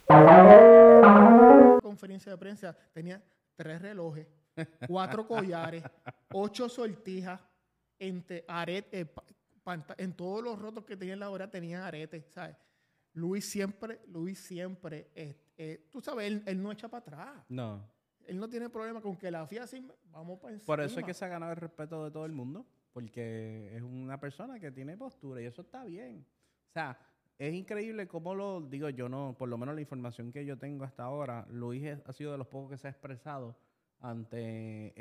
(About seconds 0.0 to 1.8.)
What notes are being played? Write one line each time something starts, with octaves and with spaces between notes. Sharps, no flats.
D#3 C#5
E3 E5
F#3
G#3 F#5
D#5
A#3 E5
E5
D#5
B4
G#3 C#5
G#3 B4
A#3
B3 A#4
C#4 G#4
B3